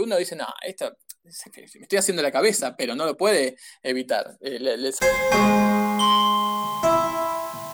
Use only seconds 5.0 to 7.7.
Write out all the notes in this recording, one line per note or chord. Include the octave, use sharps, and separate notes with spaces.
C5 G#5 C6
G#3 C5 G#5 C#6 C7
C6 G7
E4